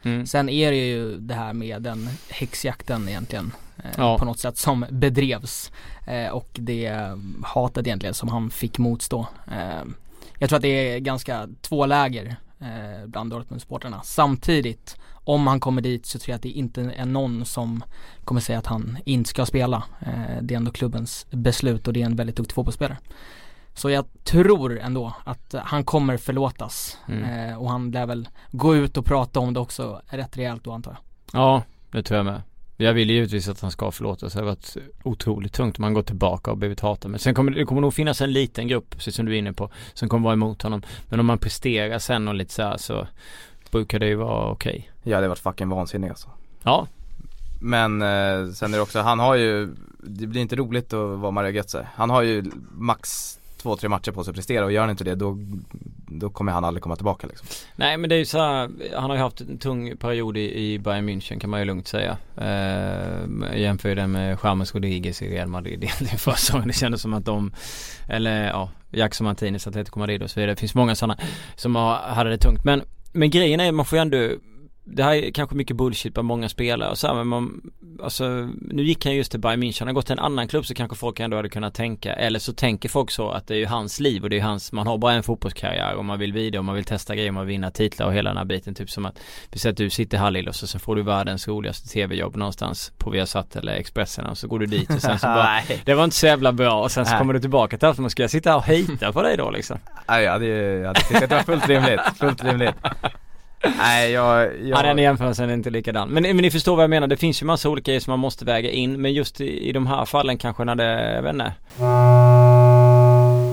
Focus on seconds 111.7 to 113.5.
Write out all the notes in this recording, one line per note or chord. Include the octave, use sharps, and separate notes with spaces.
B2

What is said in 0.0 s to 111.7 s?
Mm. Sen är det ju det här med den häxjakten egentligen eh, Ja. på något sätt som bedrevs eh, och det hatet egentligen som han fick motstå. Eh, jag tror att det är ganska två läger eh, bland Dortmund-supportrarna. Samtidigt, om han kommer dit så tror jag att det inte är någon som kommer säga att han inte ska spela. Eh, det är ändå klubbens beslut och det är en väldigt duktig fotbollsspelare. Så jag tror ändå att han kommer förlåtas Mm. eh, och han lär väl gå ut och prata om det också rätt rejält då antar jag. Ja, det tror jag med. Jag vill givetvis att han ska förlåtas. Det har varit otroligt tungt om han går tillbaka och blivit hatad. Men sen kommer det kommer nog finnas en liten grupp, precis som du är inne på, som kommer vara emot honom. Men om man presterar sen och lite så här så brukar det ju vara okej. Jag hade varit fucking vansinnig alltså. Ja, Men eh, sen är det också, han har ju, det blir inte roligt att vara Mario Götze. Han har ju max två, tre matcher på sig att prestera och gör han inte det då, då kommer han aldrig komma tillbaka liksom. Nej men det är ju så här, han har ju haft en tung period i, i Bayern München kan man ju lugnt säga. Eh, jämför ju den med James Rodriguez i Real Madrid egentligen förra säsongen. Det kändes som att de, eller ja, Jackson Martinez, Atletico Madrid och så vidare. Det finns många sådana som har, hade det tungt. Men, men grejen är man får ju ändå det här är kanske mycket bullshit på många spelare och så här, men man, alltså nu gick han just till Bayern München, han har gått till en annan klubb så kanske folk ändå hade kunnat tänka, eller så tänker folk så att det är ju hans liv och det är hans, man har bara en fotbollskarriär och man vill vidare och man vill testa grejer, man vill vinna titlar och hela den här biten, typ som att, vi säger att du sitter i Hallilos och så får du världens roligaste tv-jobb någonstans på Viasat eller Expressen och så går du dit och sen så bara, det var inte så jävla bra och sen så kommer du tillbaka till Alfred, ska jag sitta här och hejta på dig då liksom? Nej jag hade, jag hade tyckt att det var fullt rimligt, fullt rimligt. Nej jag, jag... Ja den jämförelsen är inte likadan. Men, men ni förstår vad jag menar, det finns ju massa olika grejer som man måste väga in. Men just i, i de här fallen kanske när det, jag vet inte,